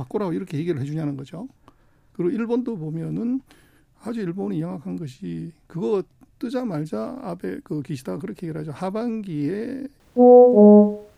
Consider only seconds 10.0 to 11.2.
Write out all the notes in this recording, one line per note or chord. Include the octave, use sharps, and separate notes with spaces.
B3
G#3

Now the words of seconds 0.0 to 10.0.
바꾸라고 이렇게 얘기를 해주냐는 거죠. 그리고 일본도 보면은 아주 일본이 영악한 것이 그거 뜨자 말자 아베 그 기시다 그렇게 얘기를 하죠. 하반기에